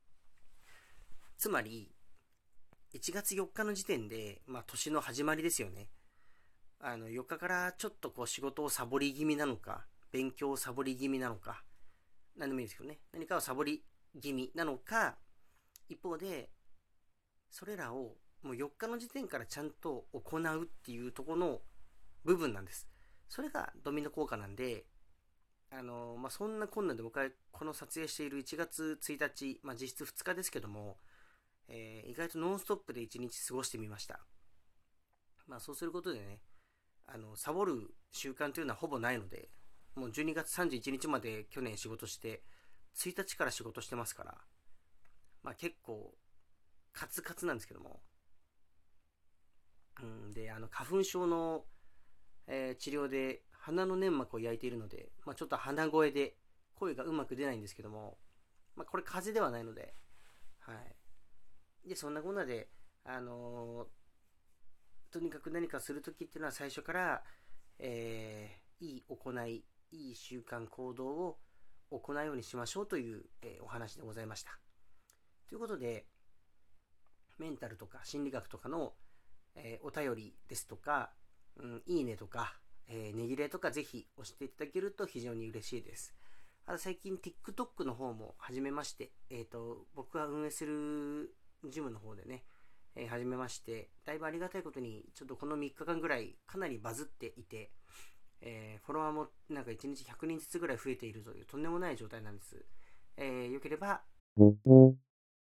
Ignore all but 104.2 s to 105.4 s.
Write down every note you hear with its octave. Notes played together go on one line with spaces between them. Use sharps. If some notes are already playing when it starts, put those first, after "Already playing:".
G#2
C3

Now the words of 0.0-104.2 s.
つまり、1月4日の時点で、まあ年の始まりですよね。あの、4日からちょっとこう仕事をサボり気味なのか、勉強をサボり気味なのか、何でもいいですけどね。何かをサボり気味なのか、一方で、それらをもう4日の時点からちゃんと行うっていうとこの 部分なんです。それがドミノ効果なんで、あのまあ、そんな困難で僕はこの撮影している1月1日、まあ、実質2日ですけども、えー、意外とノンストップで1日過ごしてみました。まあそうすることでね、あの、サボる習慣というのはほぼないので、もう12月31日まで去年仕事して、1日から仕事してますから、まあ結構、カツカツなんですけども、うん、で、あの、花粉症の、えー、治療で鼻の粘膜を焼いているので、まあちょっと鼻声で声がうまく出ないんですけども、まあこれ風邪ではないので、はい。で、そんなこんなで、あのー、とにかく何かするときっていうのは最初から、えー、いい行い、いい習慣行動を行うようにしましょうという、えー、お話でございました。ということで、メンタルとか心理学とかの、えー、お便りですとか、うん、いいねとか、えー、ねぎれとかぜひ押していただけると非常に嬉しいです。あと最近 TikTok の方も始めまして、えっ、ー、と、僕が運営する ジムの方でね、えー、始めまして、だいぶありがたいことに、ちょっとこの3日間ぐらいかなりバズっていて、えー、フォロワーもなんか1日100人ずつぐらい増えているというとんでもない状態なんです。えー、よければ